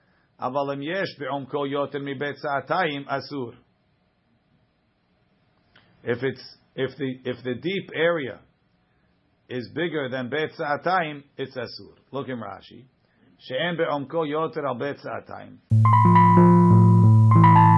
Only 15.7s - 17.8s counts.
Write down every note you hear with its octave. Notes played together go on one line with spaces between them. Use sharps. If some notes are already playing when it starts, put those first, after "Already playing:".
A2
C6
B5
F3
B5
F3
A2
A2
E3 C6
B5
A5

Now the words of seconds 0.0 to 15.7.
אבל אם יש בעומקו יותר מבית סעתיים, אסור. If it's if the if the deep area is bigger than bet sa'atayim, it's asur. Look in Rashi. שאין בעומקו יותר על בית סעתיים.